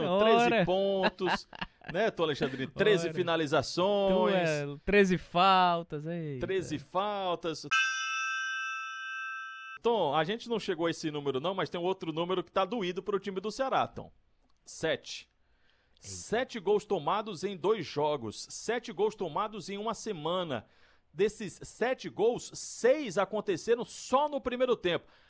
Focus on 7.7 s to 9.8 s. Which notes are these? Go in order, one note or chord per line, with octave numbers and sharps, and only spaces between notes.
E6 G6 D#7 E7 F#7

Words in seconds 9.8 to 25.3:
Tom, a gente não chegou a esse número, não, mas tem um outro número que tá doído pro time do Ceará, Tom. 7. Sete gols tomados em dois jogos. Sete gols tomados em uma semana. Desses sete gols, seis aconteceram só no primeiro tempo.